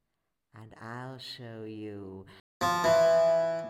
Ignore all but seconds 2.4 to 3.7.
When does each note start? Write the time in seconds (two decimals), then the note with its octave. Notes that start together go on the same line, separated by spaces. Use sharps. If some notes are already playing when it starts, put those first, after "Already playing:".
2.61 F3
2.84 E3